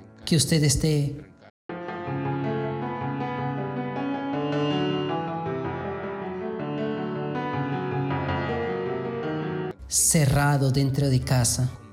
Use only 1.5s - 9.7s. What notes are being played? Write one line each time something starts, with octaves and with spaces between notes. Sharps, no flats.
F3
F3
C#3
C#3
A3
A3
B3
C#3
B3
C#3
G3
B3
C#4
C#4
D3
D3
F#3
F#3
E3
E3
C3
F2
G3
G3
F#3
A3
D3
A3
F#3
D3
B3
C#3
F#3
C#3
F2
F2
A#3
F#3
C3
A#3
D#3
F#3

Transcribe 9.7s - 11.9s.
cerrado dentro de casa,